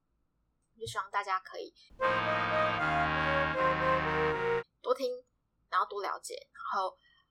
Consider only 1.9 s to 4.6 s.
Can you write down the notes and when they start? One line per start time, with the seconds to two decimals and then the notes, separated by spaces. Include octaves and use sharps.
2.01 A2 F3 A#3 D#4 C5
2.27 D#5
2.52 D#5
2.78 D#2 D#3 A#3 C#4 F5
3.16 C#5
3.54 D#2 D#3 F#3 C4 C5
3.80 C5
4.06 A#4
4.31 C3 F#3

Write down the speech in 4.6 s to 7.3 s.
多听，然后多了解，然后